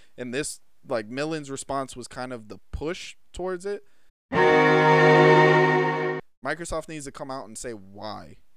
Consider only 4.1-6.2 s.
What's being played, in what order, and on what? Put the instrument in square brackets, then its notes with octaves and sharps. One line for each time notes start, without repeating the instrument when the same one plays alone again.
[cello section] D#3 C4 F#4 A#4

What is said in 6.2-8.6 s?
Microsoft needs to come out and say why